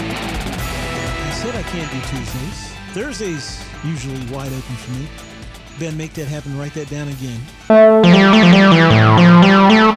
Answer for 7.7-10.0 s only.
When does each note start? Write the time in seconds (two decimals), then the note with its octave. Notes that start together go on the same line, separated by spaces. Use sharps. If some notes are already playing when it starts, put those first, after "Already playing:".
Already playing: A3
8.04 F3
8.13 G3
8.33 A3
8.43 F3
8.53 G3
8.72 E3
8.90 A2
9.17 F3
9.42 G3
9.70 A3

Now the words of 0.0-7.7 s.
said I can't do Tuesdays. Thursdays usually wide open for me. Ben, make that happen. Write that down again.